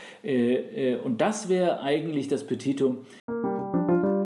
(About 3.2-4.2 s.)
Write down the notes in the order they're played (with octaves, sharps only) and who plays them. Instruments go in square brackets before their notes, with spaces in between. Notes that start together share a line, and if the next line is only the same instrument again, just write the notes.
[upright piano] A#3
G3
G3
[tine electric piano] F3 [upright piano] D4
[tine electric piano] F3 [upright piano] F4
[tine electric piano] G3 [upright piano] F4